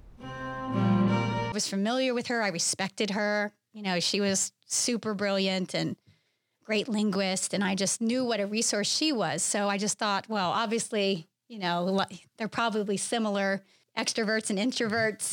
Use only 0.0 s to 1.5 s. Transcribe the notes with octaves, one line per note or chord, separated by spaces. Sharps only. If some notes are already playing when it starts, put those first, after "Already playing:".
C3 C4
A#2 F3 G3
A#4 D5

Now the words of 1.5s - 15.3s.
was familiar with her. I respected her. You know, she was super brilliant and great linguist. And I just knew what a resource she was. So I just thought, well, obviously you know, they're probably similar extroverts and introverts,